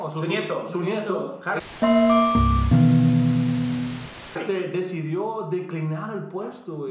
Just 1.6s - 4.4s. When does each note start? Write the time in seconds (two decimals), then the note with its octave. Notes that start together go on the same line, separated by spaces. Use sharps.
1.82 A#3 E5 C6
2.10 D6
2.35 C2 G2 A#3
2.71 B2 D#3 E3 B3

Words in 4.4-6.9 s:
este, decidió declinar el puesto, güey.